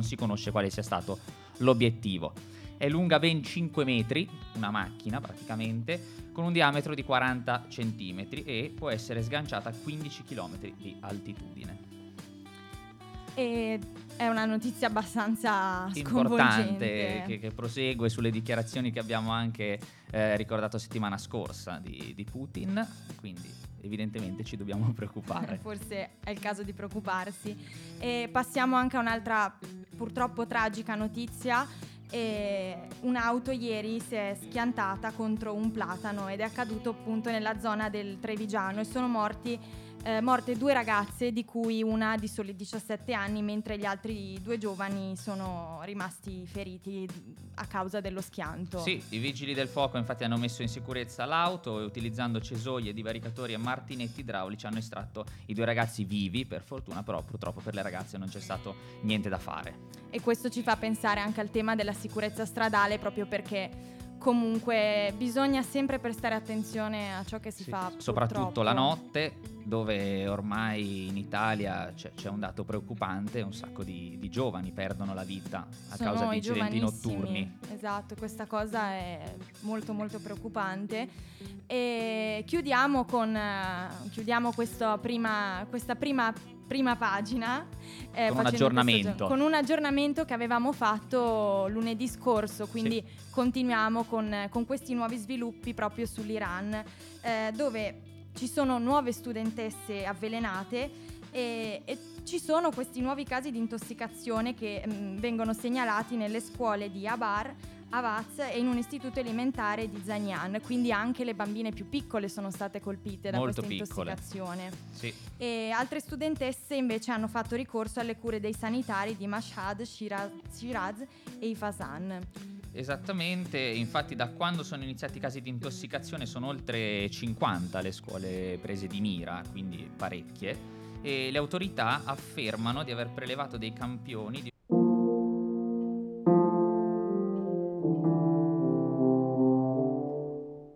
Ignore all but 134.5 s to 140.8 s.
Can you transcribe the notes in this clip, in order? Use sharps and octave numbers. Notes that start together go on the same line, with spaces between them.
F3 A#3
A#3
F3 A3
G3
F3
D3 E3
E3
C3
C3
C3
D3